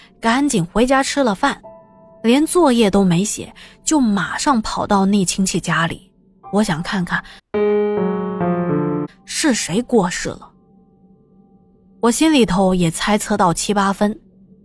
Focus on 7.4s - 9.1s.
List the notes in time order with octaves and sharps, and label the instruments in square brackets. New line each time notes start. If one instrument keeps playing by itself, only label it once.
[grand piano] G#3
F#3
F3
D3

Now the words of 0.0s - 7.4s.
赶紧回家吃了饭，连作业都没写，就马上跑到那亲戚家里。我想看看